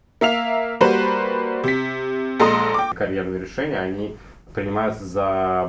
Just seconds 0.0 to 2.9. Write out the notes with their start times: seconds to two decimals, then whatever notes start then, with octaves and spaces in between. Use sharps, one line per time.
0.21 A#3 E5 F5 F7
0.81 G3 A#3 F#4 B4 C5
1.64 C3 B6
2.40 A#1 G#3 A4 A#5 C6 D#6
2.74 G5 D6